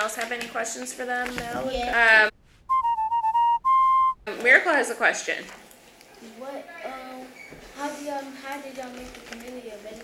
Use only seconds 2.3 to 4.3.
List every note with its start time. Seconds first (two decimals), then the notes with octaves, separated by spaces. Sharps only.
2.70 C6
2.83 A#5
2.96 A5
3.10 A#5
3.22 A5
3.33 A#5
3.65 C6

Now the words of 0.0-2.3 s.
else have any questions for them now? Yeah.